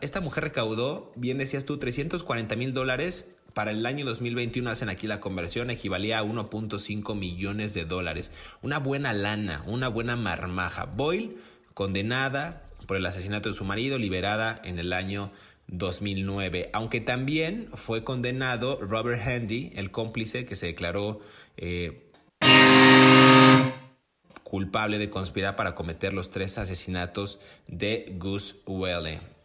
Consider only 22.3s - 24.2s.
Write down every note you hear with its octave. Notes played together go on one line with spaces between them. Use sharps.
C3 D#4